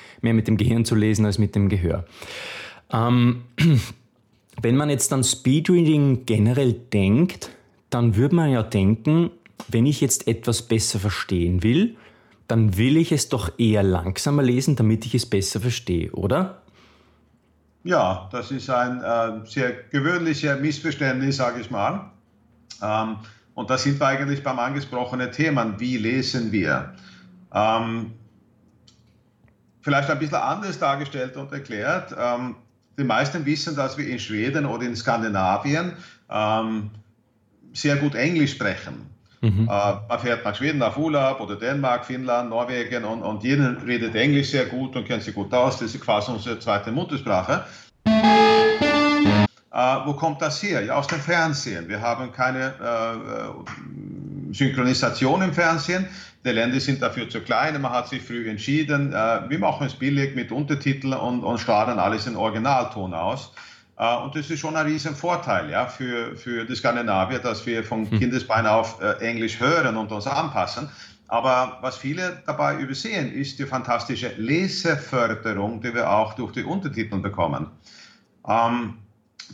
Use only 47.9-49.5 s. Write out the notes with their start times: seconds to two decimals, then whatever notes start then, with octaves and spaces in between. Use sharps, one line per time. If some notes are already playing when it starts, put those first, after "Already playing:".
48.07 A3
48.24 A4 G#5
48.82 D4
49.25 G#2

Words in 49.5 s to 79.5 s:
Äh, wo kommt das her? Ja, aus dem Fernsehen. Wir haben keine äh, Synchronisation im Fernsehen. Die Länder sind dafür zu klein. Man hat sich früh entschieden, wir machen es billig mit Untertiteln und, und strahlen alles in Originalton aus. Uh, und das ist schon ein riesen Vorteil ja, für, für die Skandinavier, dass wir von hm. Kindesbein auf äh, Englisch hören und uns anpassen. Aber was viele dabei übersehen, ist die fantastische Leseförderung, die wir auch durch die Untertitel bekommen. Ähm,